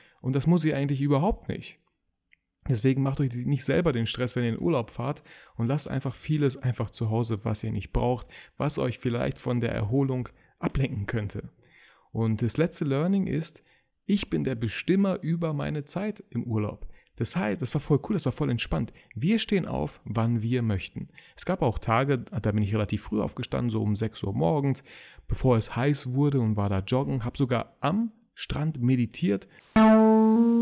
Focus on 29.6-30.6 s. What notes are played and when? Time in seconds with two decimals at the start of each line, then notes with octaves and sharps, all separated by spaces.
29.76 A3
30.36 A#3